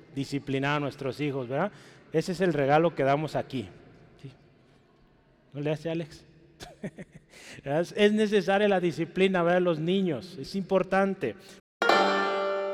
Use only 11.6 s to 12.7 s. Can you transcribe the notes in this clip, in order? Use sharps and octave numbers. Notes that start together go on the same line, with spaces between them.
A#4
G3 D4 A4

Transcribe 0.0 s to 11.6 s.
disciplinar a nuestros hijos, ¿verdad? Ese es el regalo que damos aquí. ¿No le hace Alex? es necesaria la disciplina a los niños, es importante.